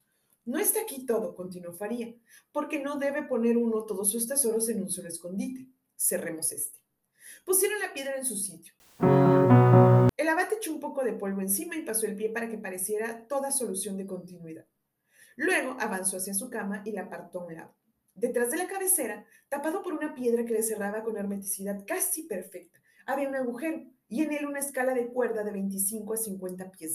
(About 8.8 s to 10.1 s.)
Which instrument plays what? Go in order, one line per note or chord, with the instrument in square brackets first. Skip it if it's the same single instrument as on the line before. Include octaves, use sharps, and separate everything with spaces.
[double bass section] C#3 [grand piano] F#3
[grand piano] F#3
[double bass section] B2 [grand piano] B3
[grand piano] F#3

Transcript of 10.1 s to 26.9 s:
El abate echó un poco de polvo encima y pasó el pie para que pareciera toda solución de continuidad. Luego avanzó hacia su cama y la apartó a un lado. Detrás de la cabecera, tapado por una piedra que le cerraba con hermeticidad casi perfecta, había un agujero y en él una escala de cuerda de 25 a 50 pies